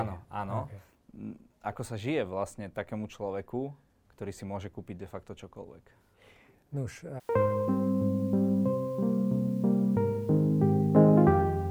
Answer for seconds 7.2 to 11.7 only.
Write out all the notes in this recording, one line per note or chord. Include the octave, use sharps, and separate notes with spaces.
A#4
G#2 C5
G3 C4
G#2
G3 C4
C3 C5
G3 A#3
C3
G3 A#3
G#2 A#4
D#3 G#3 C4
G#2 G4
D#3 G#3 C4
F4
F2 G4